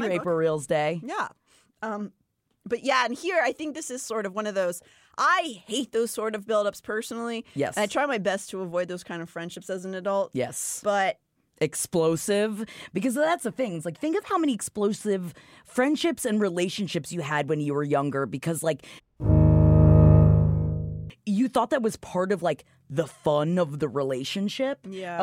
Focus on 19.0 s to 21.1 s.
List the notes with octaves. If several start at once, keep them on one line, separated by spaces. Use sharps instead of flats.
G#1 D#2